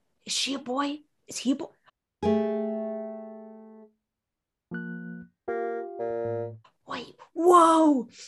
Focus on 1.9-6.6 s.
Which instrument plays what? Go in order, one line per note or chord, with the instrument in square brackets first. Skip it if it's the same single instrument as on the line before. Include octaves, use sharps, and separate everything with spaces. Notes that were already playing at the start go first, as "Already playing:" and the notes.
[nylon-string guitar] A3 G4 G#4
[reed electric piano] F3 A#3 F#6
[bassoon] A#3 [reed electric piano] F4 G4 F5
[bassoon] A#2
[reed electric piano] A2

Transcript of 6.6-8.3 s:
Wait, whoa!" And